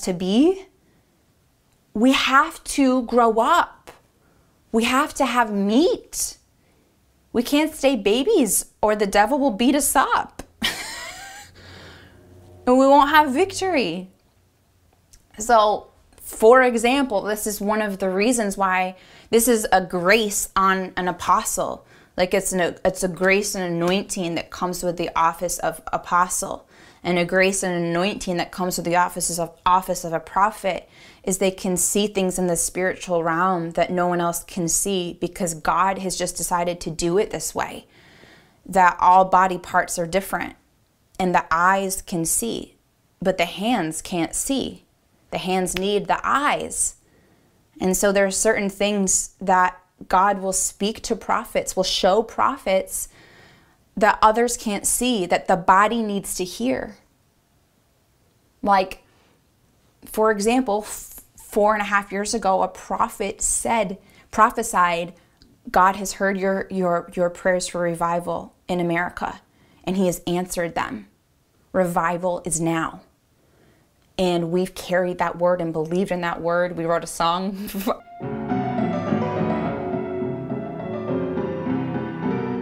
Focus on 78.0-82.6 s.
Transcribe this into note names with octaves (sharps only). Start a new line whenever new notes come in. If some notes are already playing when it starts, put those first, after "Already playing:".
Already playing: F5
D2 C#3 F#3
C2 B2 G3 F#5
F5
G#2 F3 E5
D5
G#2 D#3 F#3 C#5
B4
D2 D3 F3 D#5
E5
F#2 C#3 F#3 F5
F#2 C#3 F#3 E5
C#2 C3 E3
C#2 C#3 E3 G3 E5
F5
A2 F#3 E5
D5
F2 C#3 F#3 C5
G2 E3 G3
C2 C3 E3
G2 E3 G3
C2 B2 G3 A4
A#4
A4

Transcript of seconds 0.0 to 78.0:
to be, we have to grow up. We have to have meat. We can't stay babies or the devil will beat us up. and we won't have victory. So, for example, this is one of the reasons why this is a grace on an apostle. Like it's an it's a grace and anointing that comes with the office of apostle, and a grace and anointing that comes with the offices of office of a prophet is they can see things in the spiritual realm that no one else can see because God has just decided to do it this way. That all body parts are different, and the eyes can see, but the hands can't see. The hands need the eyes. And so there are certain things that God will speak to prophets, will show prophets that others can't see, that the body needs to hear. Like, for example, four and a half years ago, a prophet said, prophesied, God has heard your, your, your prayers for revival in America, and He has answered them. Revival is now. And we've carried that word and believed in that word. We wrote a song